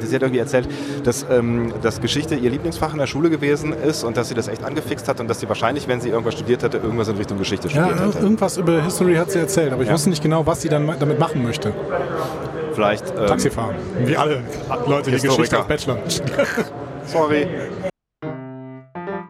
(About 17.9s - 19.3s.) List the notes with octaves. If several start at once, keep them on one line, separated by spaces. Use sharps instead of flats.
D#3
C3
F3
G3
F3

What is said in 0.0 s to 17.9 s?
Sie hat irgendwie erzählt, dass, ähm, dass Geschichte ihr Lieblingsfach in der Schule gewesen ist und dass sie das echt angefixt hat und dass sie wahrscheinlich, wenn sie irgendwas studiert hätte, irgendwas in Richtung Geschichte ja, studiert ir- hätte. irgendwas über History hat sie erzählt, aber ich Ja. wusste nicht genau, was sie dann damit machen möchte. Vielleicht. Ähm, Taxifahren. Wie alle Leute, die Historiker. Geschichte auf Bachelor. Sorry,